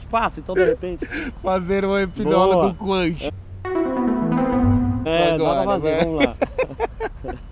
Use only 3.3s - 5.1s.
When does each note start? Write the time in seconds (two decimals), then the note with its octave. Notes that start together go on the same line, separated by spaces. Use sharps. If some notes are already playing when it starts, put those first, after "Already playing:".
Already playing: F#2
3.65 F#4
3.75 E4
3.86 C4
3.96 B3
4.07 A3
4.22 E3
4.32 B3
4.37 C4
4.52 A2 B3
4.63 G2
4.73 A2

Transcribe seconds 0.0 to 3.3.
espaço, então de repente. Fazer um hipnólogo Boa. quântico